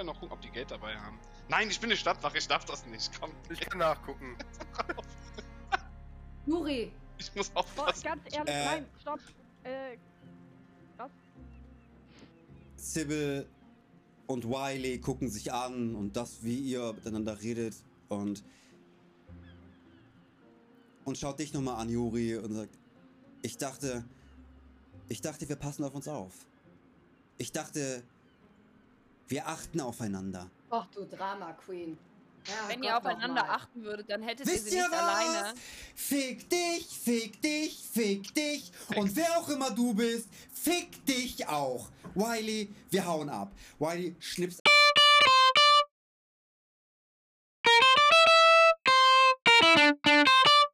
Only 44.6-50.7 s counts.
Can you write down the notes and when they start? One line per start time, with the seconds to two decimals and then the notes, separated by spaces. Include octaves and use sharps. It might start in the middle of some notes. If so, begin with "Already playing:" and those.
44.67 D5
44.97 D5
45.21 D5
45.27 C5
45.57 D5
47.66 A#4
47.82 C5
47.97 D5
48.12 E5
48.27 E5
48.87 C5
49.47 A#4
49.62 E4
49.77 D4
50.06 D4
50.27 C5
50.46 D5